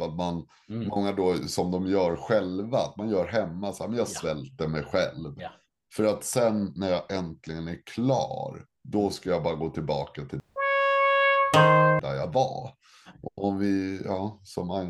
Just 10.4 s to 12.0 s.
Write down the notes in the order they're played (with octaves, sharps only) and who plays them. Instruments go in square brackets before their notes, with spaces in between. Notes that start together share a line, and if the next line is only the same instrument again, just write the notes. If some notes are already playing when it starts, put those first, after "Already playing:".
[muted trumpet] C#5
[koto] D#3 [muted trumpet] C5